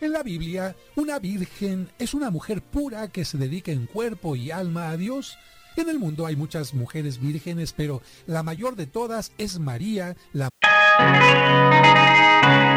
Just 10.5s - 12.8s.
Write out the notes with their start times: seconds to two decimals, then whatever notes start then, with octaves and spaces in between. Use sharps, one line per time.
10.64 D#5 G#5
10.99 C#3 F#3 B3
11.07 F#4
11.14 G#4
11.21 B4
11.28 C#5
11.36 B4 D#5
11.71 D#4
11.83 D#4 G#4
11.95 D#4 G#4
12.07 D#4 G#4
12.42 C#3 G#3 C#4 F#4 B4
12.61 D#4 G#4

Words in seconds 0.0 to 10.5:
En la Biblia, una virgen es una mujer pura que se dedica en cuerpo y alma a Dios. En el mundo hay muchas mujeres vírgenes, pero la mayor de todas es María, la